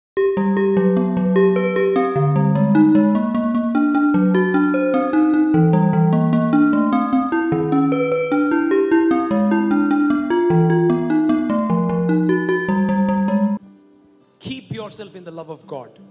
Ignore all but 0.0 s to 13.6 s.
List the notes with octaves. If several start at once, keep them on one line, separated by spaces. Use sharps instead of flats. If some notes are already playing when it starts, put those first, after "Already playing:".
G4
G3
G4
F#3
B3
F#3
G4
B4
G4
C4
D3
G3
G#3
D#4
G#3
A#3
A#3
A#3
D4
D4
F#3
F#4
D4
C5
C4
D#4
D#4
E3
G3
E3
A#3
A#3
D4
A3
C4
C4
E4
D#3
C#4
B4
B4
D4
E4
G4
E4
C4
G#3
E4
D4
D4
B3
F4
E3
F4
B3
D#4
B3
A3
F3
F3
D#4
F#4
F#4
G3
G3
G3
G#3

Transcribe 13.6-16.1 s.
Keep yourself in the love of God.